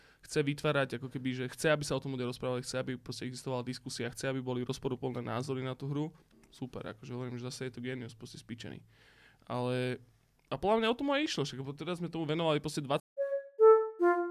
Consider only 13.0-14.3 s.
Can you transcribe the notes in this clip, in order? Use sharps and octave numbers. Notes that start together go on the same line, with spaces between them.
C#5
A4
F4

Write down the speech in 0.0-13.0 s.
chce vytvárať, ako keby, že chce, aby sa o tom ľudia rozprávali, chce, aby proste existovala diskusia, chce, aby boli rozporuplné názory na tú hru. Super, akože hovorím, že zase je to genius, proste spíčený. Ale a podľa mňa o tom aj išlo, však, lebo teraz sme tomu venovali proste 20